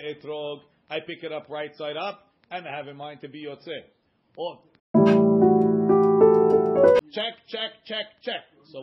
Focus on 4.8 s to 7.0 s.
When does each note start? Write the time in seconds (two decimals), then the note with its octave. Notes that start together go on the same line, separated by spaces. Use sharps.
4.94 A2 E3 G3 E4
5.41 F#4
5.89 G4
6.21 A4
6.52 A4
6.76 C#5
6.83 B4